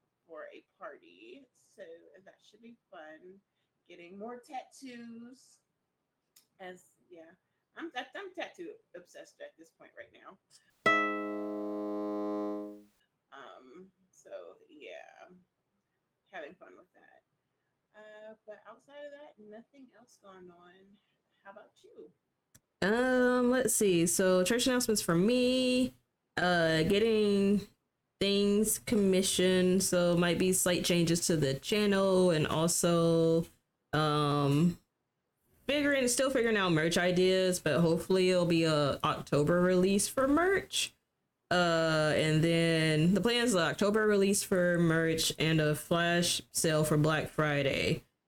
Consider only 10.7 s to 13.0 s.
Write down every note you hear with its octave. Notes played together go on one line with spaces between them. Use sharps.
G#2 E5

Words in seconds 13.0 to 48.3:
Um, so yeah, having fun with that. Uh, but outside of that, nothing else going on. How about you? Um, let's see. So church announcements for me. Uh, getting things commissioned, so might be slight changes to the channel and also um figuring still figuring out merch ideas, but hopefully it'll be a October release for merch. Uh, and then the plan is October release for merch and a flash sale for Black Friday.